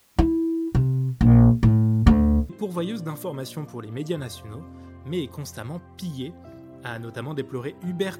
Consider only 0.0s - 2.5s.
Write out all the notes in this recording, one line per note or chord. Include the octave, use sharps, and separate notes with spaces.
E4
C3
A#1
A2
D2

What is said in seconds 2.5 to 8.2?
pourvoyeuse d'informations pour les médias nationaux, mais est constamment pillée, a notamment déploré Hubert